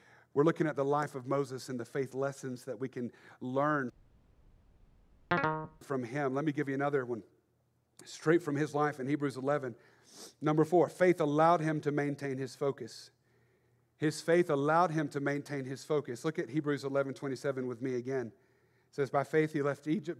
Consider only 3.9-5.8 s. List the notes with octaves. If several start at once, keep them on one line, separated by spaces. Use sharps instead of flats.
F3
C#4
D#3